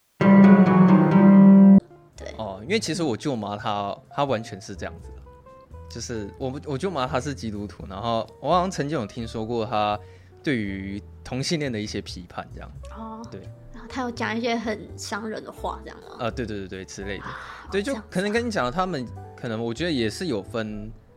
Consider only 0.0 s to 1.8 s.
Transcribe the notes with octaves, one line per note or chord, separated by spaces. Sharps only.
F3 G3
F#3 G#3
E3 F#3
D#3 F3
F3 G3